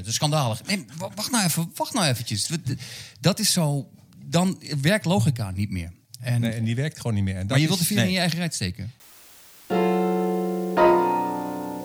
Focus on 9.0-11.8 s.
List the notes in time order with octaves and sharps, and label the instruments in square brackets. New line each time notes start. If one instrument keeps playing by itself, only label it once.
[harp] F#3 E4 [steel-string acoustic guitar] F4 A4 C5
[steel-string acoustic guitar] F2 D4 [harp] B2 A#5 F6 [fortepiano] F4 D#5 B5